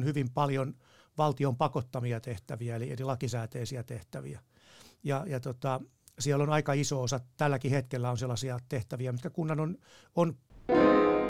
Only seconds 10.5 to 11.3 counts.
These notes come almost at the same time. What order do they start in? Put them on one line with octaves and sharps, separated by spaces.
B3 F4 D#4 C4 G#3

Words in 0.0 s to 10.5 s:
hyvin paljon valtion pakottamia tehtäviä, eli, eli lakisääteisiä tehtäviä. Ja, ja tota, siellä on aika iso osa, tälläkin hetkellä on sellaisia tehtäviä, mitkä kunnan on, on